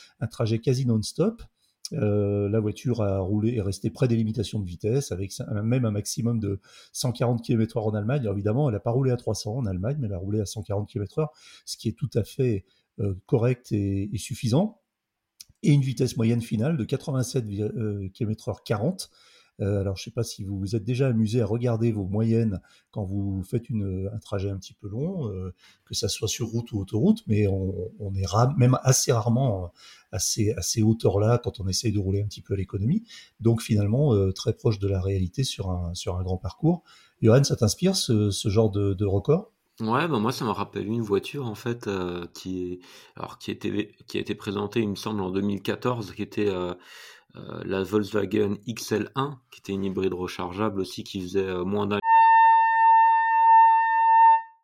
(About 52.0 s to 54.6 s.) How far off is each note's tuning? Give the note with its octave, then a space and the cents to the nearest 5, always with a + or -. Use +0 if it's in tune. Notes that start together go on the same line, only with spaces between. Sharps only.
A5 +45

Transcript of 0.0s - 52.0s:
un trajet quasi non-stop. Euh, la voiture a roulé et resté près des limitations de vitesse, avec même un maximum de 140 km/h en Allemagne. évidemment, elle n'a pas roulé à 300 en Allemagne, mais elle a roulé à 140 km/h, ce qui est tout à fait euh, correct et, suffisant. Et une vitesse moyenne finale de 87 km/h 40, euh, alors, je ne sais pas si vous vous êtes déjà amusé à regarder vos moyennes quand vous faites un trajet un petit peu long, euh, que ça soit sur route ou autoroute, mais on, est même assez rarement à ces, à hauteurs-là quand on essaye de rouler un petit peu à l'économie. Donc, finalement, euh, très proche de la réalité sur un, grand parcours. Johan, ça t'inspire ce, genre de, record? Ouais, bah moi ça m'a rappelé une voiture en fait qui qui a été présentée il me semble en 2014 qui était euh, la Volkswagen XL1, qui était une hybride rechargeable aussi, qui faisait euh, moins d'un